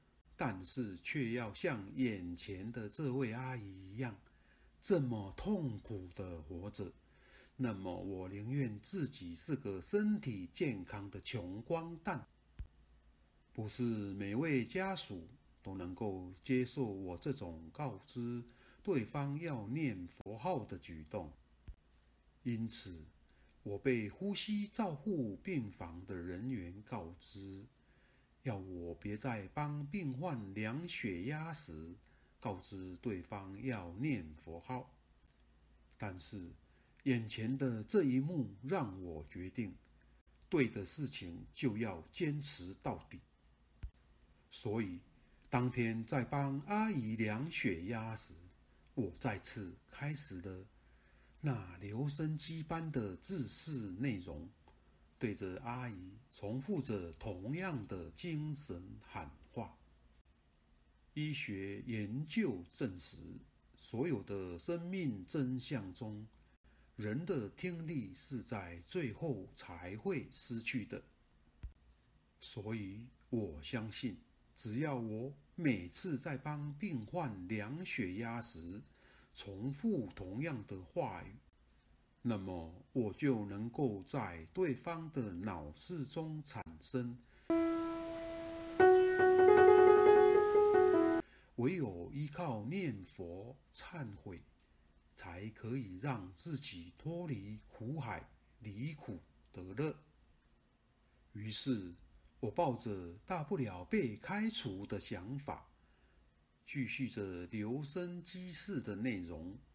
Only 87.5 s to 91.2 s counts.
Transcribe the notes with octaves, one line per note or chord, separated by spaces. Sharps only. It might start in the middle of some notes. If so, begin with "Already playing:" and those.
Already playing: E4
F#4
F#4
F#4
G#4
F#4
G#4
F#4
G#4
F#4
G#4
F#4
G#4
G#4
F#4
E4